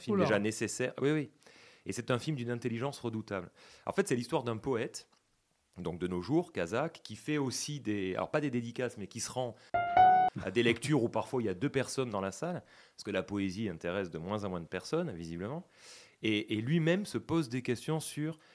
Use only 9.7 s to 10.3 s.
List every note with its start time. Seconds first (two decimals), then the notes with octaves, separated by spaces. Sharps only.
9.74 F5
9.97 F#5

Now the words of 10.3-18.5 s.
à des lectures où parfois il y a deux personnes dans la salle, parce que la poésie intéresse de moins en moins de personnes, visiblement. Et, et lui-même se pose des questions sur